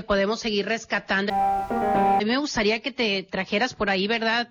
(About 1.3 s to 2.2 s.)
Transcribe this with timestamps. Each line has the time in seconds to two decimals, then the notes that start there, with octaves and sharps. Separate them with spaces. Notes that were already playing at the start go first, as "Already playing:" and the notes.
Already playing: G3 G4 G#4
1.39 E5
1.58 G4
1.70 A#3
1.76 G4
1.82 G#3
1.94 G3 C4